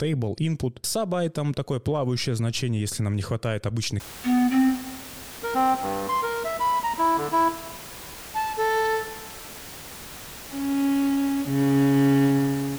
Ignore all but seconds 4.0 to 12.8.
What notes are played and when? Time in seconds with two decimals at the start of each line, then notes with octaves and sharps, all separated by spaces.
4.24 B3
4.51 C4
5.43 A#4
5.55 C4
5.82 G2
6.09 C6
6.23 A#4
6.45 E5
6.60 B5
6.84 A#5
6.98 E4
7.17 D3
7.32 E4
8.34 A5
8.57 A4
10.53 C#4
11.49 C#3